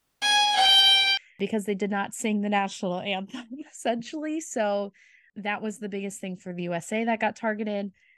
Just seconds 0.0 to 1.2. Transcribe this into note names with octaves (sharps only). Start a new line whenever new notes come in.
G#5
G5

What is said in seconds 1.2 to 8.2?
because they did not sing the national anthem essentially. So that was the biggest thing for the USA that got targeted.